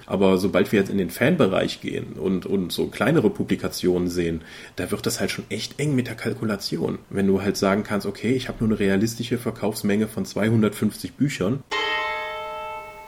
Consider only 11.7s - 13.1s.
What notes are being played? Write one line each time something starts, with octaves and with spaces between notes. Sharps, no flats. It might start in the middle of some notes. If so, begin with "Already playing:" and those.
G#4 A4 D#5 C6